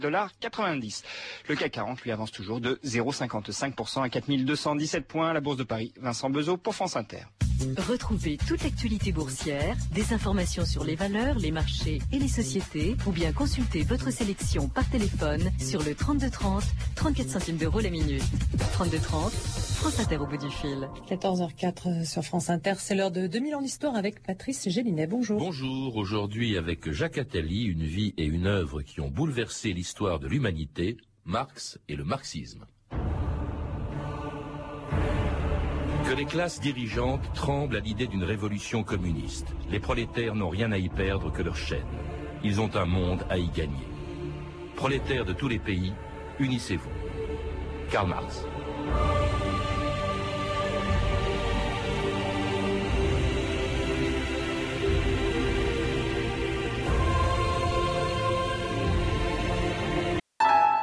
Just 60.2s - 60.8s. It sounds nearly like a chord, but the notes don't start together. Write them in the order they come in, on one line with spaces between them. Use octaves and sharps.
A5 E5 G#5